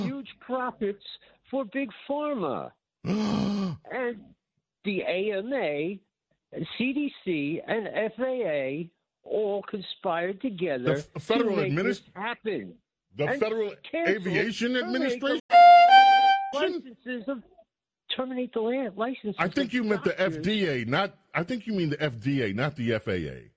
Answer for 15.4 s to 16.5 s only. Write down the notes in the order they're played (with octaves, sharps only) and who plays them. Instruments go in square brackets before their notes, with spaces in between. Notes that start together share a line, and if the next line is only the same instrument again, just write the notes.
[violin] F5
G5